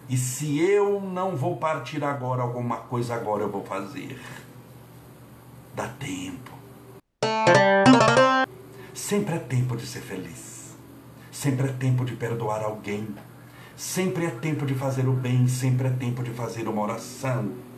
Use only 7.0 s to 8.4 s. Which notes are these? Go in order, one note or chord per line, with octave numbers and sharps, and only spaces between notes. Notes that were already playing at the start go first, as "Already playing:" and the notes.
A3
F3
G3
C4
A#3
A3
A#3
C4